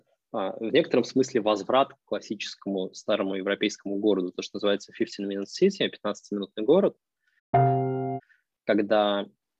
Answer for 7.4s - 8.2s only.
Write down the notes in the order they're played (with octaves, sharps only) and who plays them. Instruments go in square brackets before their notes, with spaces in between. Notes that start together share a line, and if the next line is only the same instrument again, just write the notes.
[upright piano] C3 F5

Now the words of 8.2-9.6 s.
когда